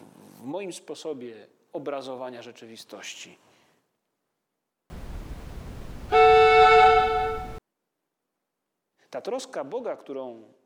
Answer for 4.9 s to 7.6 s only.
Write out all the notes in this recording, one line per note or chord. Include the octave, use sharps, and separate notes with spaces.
A4 F#5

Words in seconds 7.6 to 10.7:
Ta troska Boga, którą